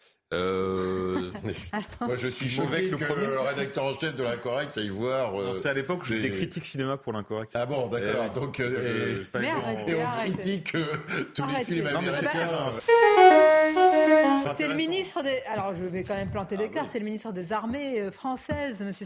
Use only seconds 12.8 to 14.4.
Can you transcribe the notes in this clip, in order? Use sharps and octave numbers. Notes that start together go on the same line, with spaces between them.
A#4
G#4
F#4
D#4
F#4
D#4
D#4
C#4